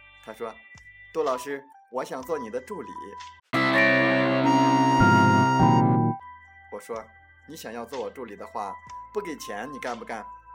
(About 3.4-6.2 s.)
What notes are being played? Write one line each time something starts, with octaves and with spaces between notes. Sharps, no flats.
C3 E4 E5
C#5 A6 A#6 D7
C#4 A#5
G#2 B2 F3 F6
A#2 D#3 F#3 G5 B5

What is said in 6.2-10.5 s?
我说：“你想要做我助理的话，不给钱你干不干？”